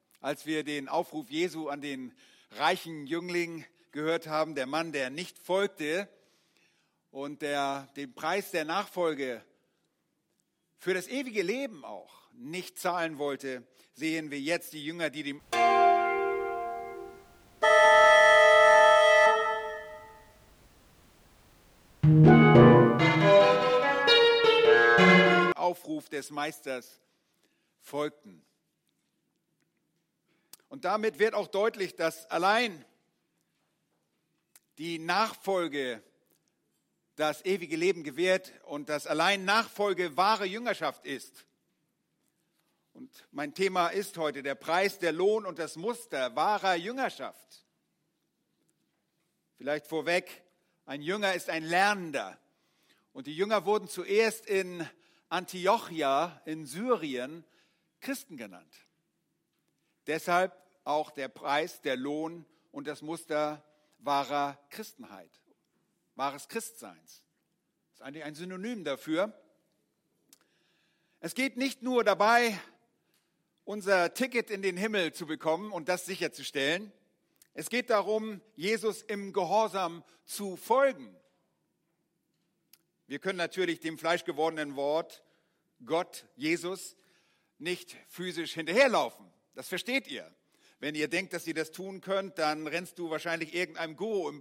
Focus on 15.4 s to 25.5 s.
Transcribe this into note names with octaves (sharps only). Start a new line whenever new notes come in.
A#3 F4 G4
A4 D#5 E5
D#3
A#3 F4 G#4 F#5
C3 A#3 F4 B4 D5
D#3
G3
B3
B3
C#4
A#4
A4
A#2
F3
F4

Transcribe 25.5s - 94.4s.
Aufruf des Meisters folgten. Und damit wird auch deutlich, dass allein die Nachfolge das ewige Leben gewährt und dass allein Nachfolge wahre Jüngerschaft ist. Und mein Thema ist heute der Preis, der Lohn und das Muster wahrer Jüngerschaft. Vielleicht vorweg, ein Jünger ist ein Lernender. Und die Jünger wurden zuerst in Antiochia in Syrien Christen genannt. Deshalb auch der Preis, der Lohn und das Muster wahrer Christenheit, wahres Christseins. Das ist eigentlich ein Synonym dafür. Es geht nicht nur dabei unser Ticket in den Himmel zu bekommen und das sicherzustellen. Es geht darum, Jesus im Gehorsam zu folgen. Wir können natürlich dem fleischgewordenen Wort Gott, Jesus, nicht physisch hinterherlaufen. Das versteht ihr. Wenn ihr denkt, dass ihr das tun könnt, dann rennst du wahrscheinlich irgendeinem Guru im